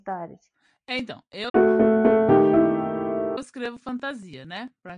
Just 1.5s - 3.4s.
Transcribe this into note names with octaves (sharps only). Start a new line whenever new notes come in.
A3 F#4
A3
A3
D#3 G4
E4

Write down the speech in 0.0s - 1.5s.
tarde? É, então, eu